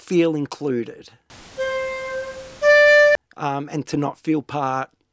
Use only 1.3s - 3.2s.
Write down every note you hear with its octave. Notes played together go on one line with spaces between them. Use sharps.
C5
D5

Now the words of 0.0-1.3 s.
feel included